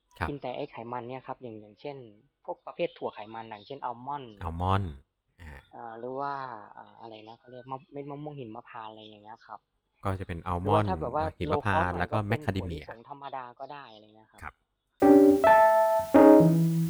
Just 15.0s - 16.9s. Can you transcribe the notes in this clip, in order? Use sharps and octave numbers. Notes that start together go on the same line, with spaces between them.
C#4 D4 G4
E5 A5
C#4 D#4 G#4
E3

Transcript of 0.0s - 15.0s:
ครับกินแต่ไอ้ไขมันเนี่ยครับ อย่างอย่างเช่นพวกประเภทถั่วไขมันอย่างเช่นอัลมอนด์อัลมอนด์อ่าอ่าหรือว่าอ่าอะไรนะเขาเรียกมะเม็ดมะม่วงหินมะพร้าวอะไรอย่างเงี้ยครับก็จะเป็นอัลหมรืออว่านด์ถ้าแบบว่าหิมโลคพาอสนต์หน่แล้อยวก็ก็แมเป็คนคาถั่เดวเมีลิยสงธรรมดาก็ได้อะไรเงี้ยครับครับ